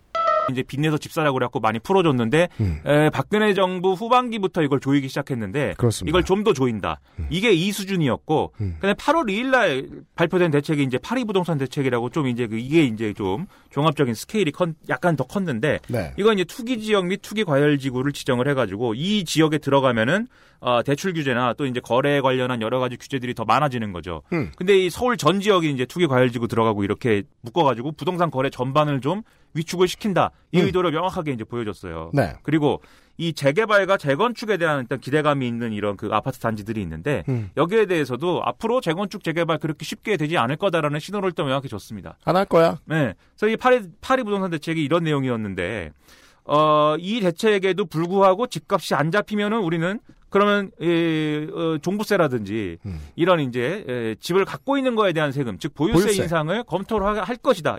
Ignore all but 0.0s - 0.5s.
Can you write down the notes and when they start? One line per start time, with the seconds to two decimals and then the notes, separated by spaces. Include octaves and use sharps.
0.15 E5
0.27 D#5